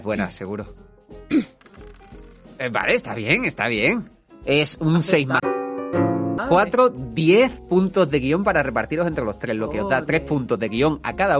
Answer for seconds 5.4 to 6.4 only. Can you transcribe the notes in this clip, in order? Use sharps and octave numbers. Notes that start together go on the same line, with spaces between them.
C#4 F#4 G4 B4
D5
A2 C#3 F3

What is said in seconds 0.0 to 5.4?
es buena, seguro. Eh, vale, está bien, está bien. Es un 6 más